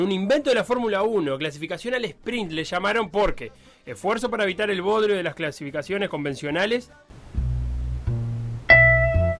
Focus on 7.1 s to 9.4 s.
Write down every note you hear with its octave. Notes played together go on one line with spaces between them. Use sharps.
B1 B2
A#2
B1 E5
F2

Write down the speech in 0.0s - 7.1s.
un invento de la Fórmula 1, clasificación al sprint, le llamaron porque esfuerzo para evitar el bodrio de las clasificaciones convencionales